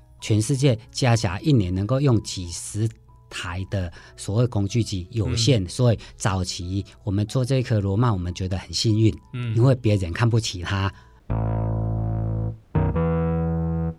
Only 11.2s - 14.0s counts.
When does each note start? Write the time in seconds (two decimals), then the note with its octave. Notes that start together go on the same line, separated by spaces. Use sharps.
11.30 A1
12.75 B1 F#2 D#3
12.94 E2 E3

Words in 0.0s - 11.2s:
全世界加起来一年能够用几十。台的所谓工具机有限，所以早期我们做这颗螺帽，我们觉得很幸运，嗯，因为别人看不起它，